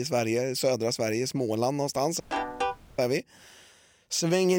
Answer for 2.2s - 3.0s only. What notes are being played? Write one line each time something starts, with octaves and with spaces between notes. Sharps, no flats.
B2 G3 D4 E4 G4
G4 B4